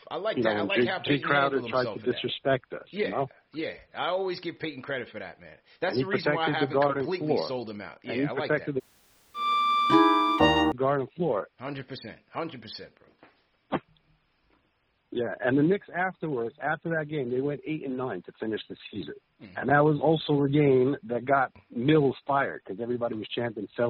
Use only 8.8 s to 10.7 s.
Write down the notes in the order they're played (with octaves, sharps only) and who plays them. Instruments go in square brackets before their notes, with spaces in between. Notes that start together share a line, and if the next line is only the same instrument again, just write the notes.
[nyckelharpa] D6
[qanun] D#4 E4 G#4
[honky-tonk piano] D#2 D5 [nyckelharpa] A#5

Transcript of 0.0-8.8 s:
I like that. know, I like Jay, how Jae Crowder tried to in that. disrespect us. Yeah, You know? Yeah. I always give Payton credit for that, man. That's the reason why I haven't completely floor. sold him out. and Yeah, he I like protected that.